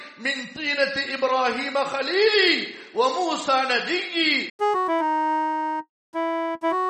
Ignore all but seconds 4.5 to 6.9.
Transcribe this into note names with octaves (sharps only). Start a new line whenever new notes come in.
G#4
F#4
E4
D#4
E4
E4
F#4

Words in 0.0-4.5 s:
من طينة إبراهيم خليلي وموسى نجيي